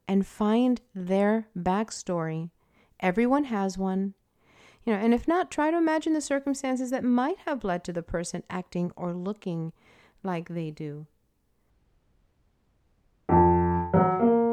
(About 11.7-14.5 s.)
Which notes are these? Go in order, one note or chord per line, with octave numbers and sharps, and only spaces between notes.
F2
F#3
A#3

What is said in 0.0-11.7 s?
and find their backstory. Everyone has one. You know, and if not, try to imagine the circumstances that might have led to the person acting or looking like they do.